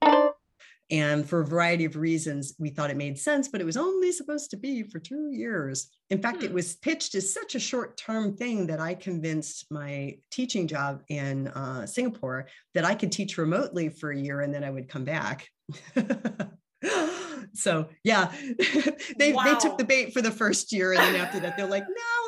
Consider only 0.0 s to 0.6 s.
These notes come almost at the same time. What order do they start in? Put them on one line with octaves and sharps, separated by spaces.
D#4 D4 D5 C5